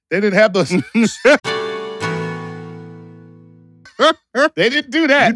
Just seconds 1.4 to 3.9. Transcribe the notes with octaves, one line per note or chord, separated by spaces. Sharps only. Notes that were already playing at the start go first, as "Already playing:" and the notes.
G3 A3 C#4 F#4 D5 F5
A2 E3 B3 F#4 A#4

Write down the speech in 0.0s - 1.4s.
They didn't have those.